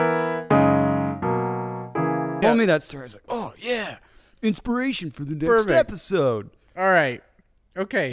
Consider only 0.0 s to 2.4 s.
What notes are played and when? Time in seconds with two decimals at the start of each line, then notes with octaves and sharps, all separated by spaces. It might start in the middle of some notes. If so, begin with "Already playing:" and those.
Already playing: E3 B3 E4 A#4
0.50 F#2 C#3 G#3 D#4
1.22 B2 F#3 A#3
1.95 C#3 E3 A#3 E4 G#4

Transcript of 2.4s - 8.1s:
told me that story, I was like, "Oh yeah, inspiration for the next Perfect. episode." All right. Okay.